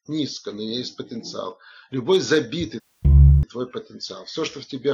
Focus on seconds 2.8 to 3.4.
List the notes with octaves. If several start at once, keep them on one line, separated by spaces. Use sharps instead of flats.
C#2